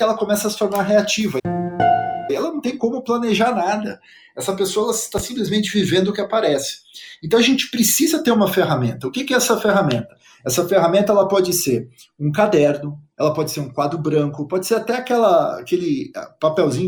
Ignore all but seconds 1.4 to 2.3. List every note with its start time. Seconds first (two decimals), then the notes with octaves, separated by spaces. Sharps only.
1.45 F3
1.80 F5 F#5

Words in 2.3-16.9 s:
e ela não tem como planejar nada. Essa pessoa está simplesmente vivendo o que aparece. Então a gente precisa ter uma ferramenta. O que, que é essa ferramenta? Essa ferramenta ela pode ser um caderno, ela pode ser um quadro branco, pode ser até aquela, aquele papelzinho